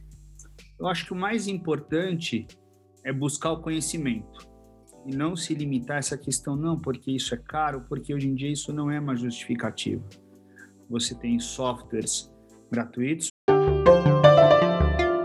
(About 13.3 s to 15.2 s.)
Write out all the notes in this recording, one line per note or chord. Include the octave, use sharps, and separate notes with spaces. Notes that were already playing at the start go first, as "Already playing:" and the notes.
D3 G4
D2
F3 C5
D3
D3 D5
E5
D3
D5
F3
D2
F4